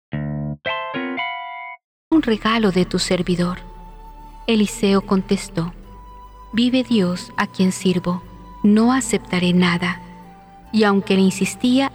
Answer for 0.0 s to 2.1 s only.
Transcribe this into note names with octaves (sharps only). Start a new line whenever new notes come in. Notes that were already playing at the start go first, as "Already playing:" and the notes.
D2
C5 E5 F#5 A5 C6
B3 C4 F4 A#4 C#5
F5 F#5 B5